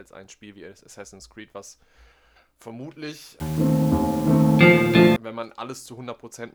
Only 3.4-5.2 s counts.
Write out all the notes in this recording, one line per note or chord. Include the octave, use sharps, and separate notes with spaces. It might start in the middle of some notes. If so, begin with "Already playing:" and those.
Already playing: D#2
D#3 A3 C4
D#2
D#3 A3 C4
A#2 F3
F3 A3 D4 F4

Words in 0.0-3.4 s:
als ein Spiel wie Assassin's Creed, was vermutlich,